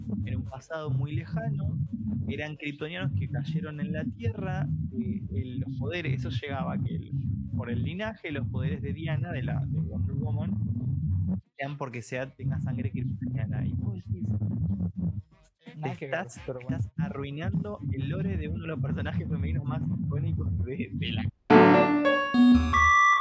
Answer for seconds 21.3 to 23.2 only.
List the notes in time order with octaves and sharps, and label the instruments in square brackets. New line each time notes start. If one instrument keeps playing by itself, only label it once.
[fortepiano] A1 D3 F#3
D4
C#5
[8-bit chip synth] B3
D#2
C#6 D6 B6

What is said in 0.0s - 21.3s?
en un pasado muy lejano, eran kryptonianos que cayeron en la Tierra. eh, los poderes, eso llegaba que por el linaje, los poderes de Diana, de la de Wonder Woman, sean porque sea, tenga sangre kryptoniana. Y Nada ver, estás, pero bueno. estás arruinando el lore de uno de los personajes femeninos más icónicos de, de la